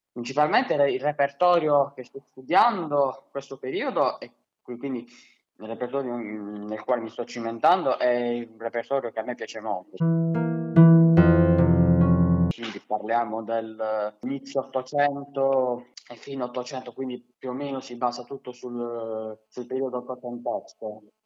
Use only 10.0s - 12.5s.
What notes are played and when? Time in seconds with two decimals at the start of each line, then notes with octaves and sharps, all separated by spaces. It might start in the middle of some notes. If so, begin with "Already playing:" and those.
Already playing: E3
10.34 A#3
10.76 E3
11.17 F2
11.58 C3
12.01 C#4